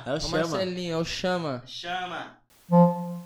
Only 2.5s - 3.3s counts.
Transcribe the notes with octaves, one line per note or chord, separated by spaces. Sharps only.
F3